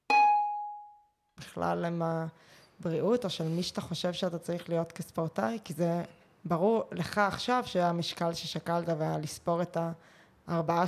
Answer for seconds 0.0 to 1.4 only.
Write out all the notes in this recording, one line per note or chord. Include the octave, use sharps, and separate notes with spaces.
G#5